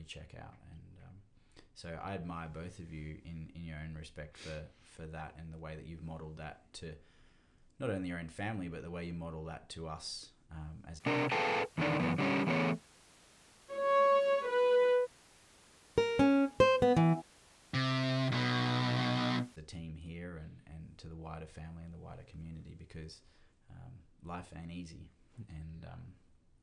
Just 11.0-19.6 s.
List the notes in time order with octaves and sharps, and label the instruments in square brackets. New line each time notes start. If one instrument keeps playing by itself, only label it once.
[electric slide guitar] C3 D4 A#4
G#4 A4 B4 F5 G5 A5
E2 D3 D#3 D5
F#2 E3 B3
D3 G3 C#4
E3 A3 B3 G#4 C#5
[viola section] C#5
B4
[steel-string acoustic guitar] A#4
C#4
C5
B3
E3
[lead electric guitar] C3
B1 B2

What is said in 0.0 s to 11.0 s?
You check out, and um, so I admire both of you in, in your own respect for, for that and the way that you've modeled that to not only your own family, but the way you model that to us um, as